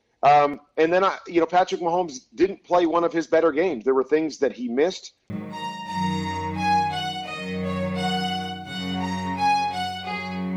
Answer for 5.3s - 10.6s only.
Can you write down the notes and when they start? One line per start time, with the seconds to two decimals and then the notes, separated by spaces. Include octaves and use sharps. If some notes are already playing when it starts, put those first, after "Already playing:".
Already playing: G#2 D#3 F#3
5.51 A#5
5.86 F#2 D#3 F#3 A#5
6.56 G#5
6.91 F#5
7.25 F#2 D#3 F#3 D#5
7.61 C#5
7.95 F#5
8.65 F#2 C#3 F#3 F#5
9.00 A#5
9.36 G#5
9.71 F#5
10.05 F#2 C#3 F#3 G#4